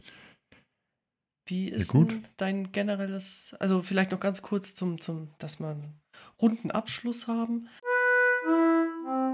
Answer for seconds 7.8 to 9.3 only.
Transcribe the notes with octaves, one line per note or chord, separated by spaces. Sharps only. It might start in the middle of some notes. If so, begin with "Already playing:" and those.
B4
E4
C4